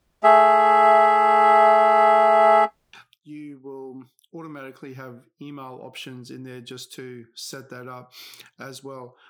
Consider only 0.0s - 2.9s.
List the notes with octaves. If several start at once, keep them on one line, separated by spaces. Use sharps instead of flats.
A3 G#4 E5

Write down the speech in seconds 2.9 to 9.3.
you will automatically have email options in there just to set that up as well,